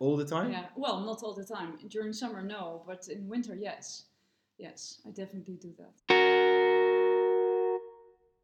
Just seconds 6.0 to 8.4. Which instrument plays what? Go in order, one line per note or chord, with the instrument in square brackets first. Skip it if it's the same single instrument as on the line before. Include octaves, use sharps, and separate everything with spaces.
[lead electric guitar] F#4 A#4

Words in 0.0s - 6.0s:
All the time? Yeah. Well, not all the time. During summer, no, but in winter, yes. Yes, I definitely do that.